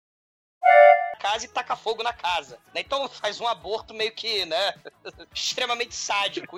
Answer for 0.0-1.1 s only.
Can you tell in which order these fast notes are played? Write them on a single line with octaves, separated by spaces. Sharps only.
F5 F#5 D5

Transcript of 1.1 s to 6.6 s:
casa e taca fogo na casa. Né? Então faz um aborto meio que, né? extremamente sádico.